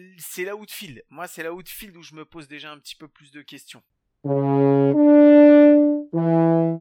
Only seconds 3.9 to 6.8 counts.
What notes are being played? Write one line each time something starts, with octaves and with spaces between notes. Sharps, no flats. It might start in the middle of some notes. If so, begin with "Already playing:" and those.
C#3
D4
E3